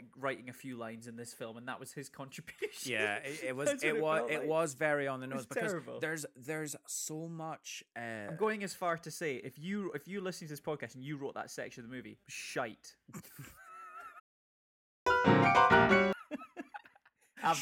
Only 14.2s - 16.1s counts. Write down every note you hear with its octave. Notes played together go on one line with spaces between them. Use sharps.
B4 F6
A#2 D3 F#3 A#3 C4
F5 G5 D6 C#7 D7
B4 C5 F5 F#5 A#5 D6
E1 A#1 A#3 G4 A#5 F#6
G3 F#4 C#5 F#6 C#7